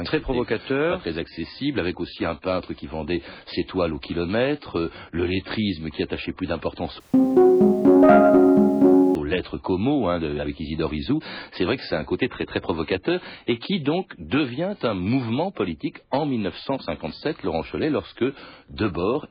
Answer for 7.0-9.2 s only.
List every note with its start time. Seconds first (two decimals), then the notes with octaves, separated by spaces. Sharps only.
7.14 C4
7.37 F#4
7.61 G#3
7.85 C#4 F#4
8.03 D#5
8.09 G#3 F5
8.34 C#4 F#4
8.57 G#3
8.81 C#4 F#4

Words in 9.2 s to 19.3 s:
aux lettres Como, hein, avec Isidore Isou. C'est vrai que c'est un côté très très provocateur et qui donc devient un mouvement politique en 1957, Laurent Cholet, lorsque Debord